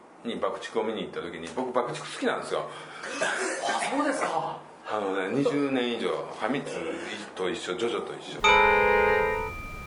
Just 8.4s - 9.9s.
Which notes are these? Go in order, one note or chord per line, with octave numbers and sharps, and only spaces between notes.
G#3 A4 B4 C5 A#5 D#6 D7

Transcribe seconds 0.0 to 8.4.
に爆竹を見に行った時に僕爆竹好きなんですよ。あ、そうですか。あのね20年以上ファミ通 と一緒ジョジョと一緒。